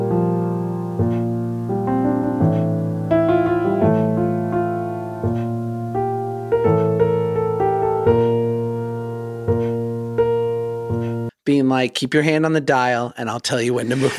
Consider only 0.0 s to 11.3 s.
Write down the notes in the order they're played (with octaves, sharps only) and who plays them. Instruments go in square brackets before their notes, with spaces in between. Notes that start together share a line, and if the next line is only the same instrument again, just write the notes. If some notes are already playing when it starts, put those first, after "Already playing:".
Already playing: [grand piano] A#2 G3 A#3
F3
A#2
G3
C4
D4
D4
A2 E3
E4
F4
F4
G3
A2 E3 A3
F4
F4
A#2
G4
A#4
A2 E3 A4
A#4
A4
G4
A4
A#2 A#4
A#2 A#4
A#4
A#2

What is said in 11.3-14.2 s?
being like, keep your hand on the dial and I'll tell you when to move